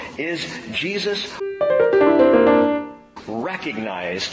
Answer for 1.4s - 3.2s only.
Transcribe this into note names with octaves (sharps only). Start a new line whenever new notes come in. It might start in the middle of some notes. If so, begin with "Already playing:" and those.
Already playing: G4
D5
C5
A#4
G4
D4
E4
C4
A#3
D4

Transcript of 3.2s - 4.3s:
recognized